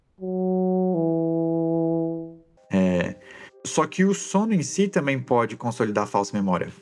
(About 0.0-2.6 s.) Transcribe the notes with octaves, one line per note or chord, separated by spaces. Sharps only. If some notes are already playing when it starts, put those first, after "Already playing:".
F#3
E3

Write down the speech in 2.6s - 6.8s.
É, Só que o sono em si também pode consolidar a falsa memória.